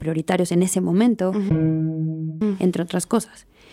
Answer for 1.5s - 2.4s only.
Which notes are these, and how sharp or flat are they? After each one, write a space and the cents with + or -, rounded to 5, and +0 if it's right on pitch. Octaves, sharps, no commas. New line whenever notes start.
D#3 +35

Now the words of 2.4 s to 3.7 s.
entre otras cosas.